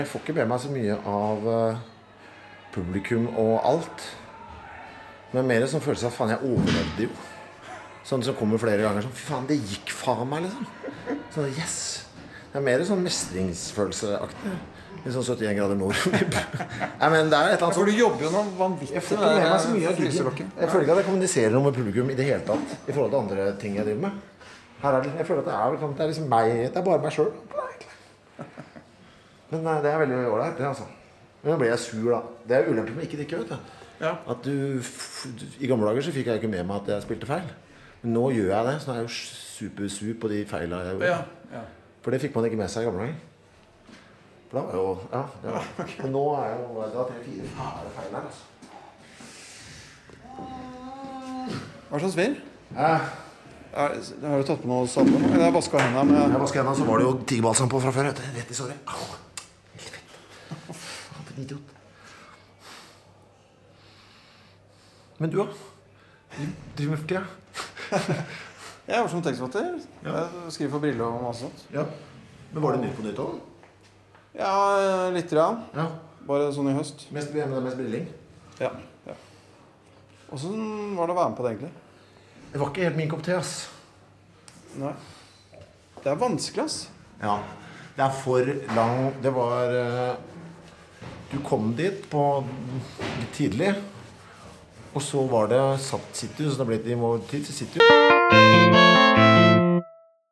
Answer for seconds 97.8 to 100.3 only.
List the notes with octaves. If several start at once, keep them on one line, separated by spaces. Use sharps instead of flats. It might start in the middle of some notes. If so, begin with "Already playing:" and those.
Already playing: A#4
D4
F4
A2 C5
F3
A3 C#5
C4
A2 E5
F3